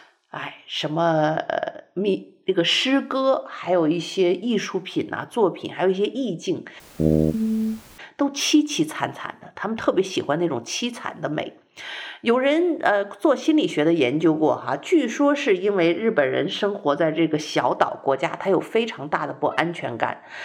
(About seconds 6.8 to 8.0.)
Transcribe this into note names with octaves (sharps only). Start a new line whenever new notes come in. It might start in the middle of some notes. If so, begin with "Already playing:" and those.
D#2
A3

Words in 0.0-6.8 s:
哎，什么呃，那个诗歌，还有一些艺术品呐、作品，还有一些意境，